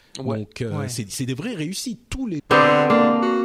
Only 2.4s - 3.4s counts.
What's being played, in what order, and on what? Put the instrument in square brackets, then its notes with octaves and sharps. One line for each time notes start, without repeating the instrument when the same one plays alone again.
[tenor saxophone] D3 [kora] B3 C4 G4
[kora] A#3 [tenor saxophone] D4
[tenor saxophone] F#4